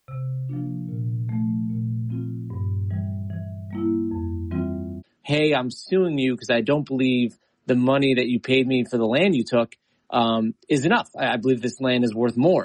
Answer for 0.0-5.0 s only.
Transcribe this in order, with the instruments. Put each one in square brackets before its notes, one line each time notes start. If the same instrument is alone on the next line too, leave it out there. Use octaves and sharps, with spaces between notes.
[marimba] C3
F3 A#3 D4 F4
A#2
F3 A3
A#2
F3 C4 F4
G2
E3 G3
E3
G3 A#3 E4
F2
E3 G3 C4 F4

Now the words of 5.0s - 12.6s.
hey, I'm suing you because I don't believe the money that you paid me for the land you took um, is enough. I, believe this land is worth more.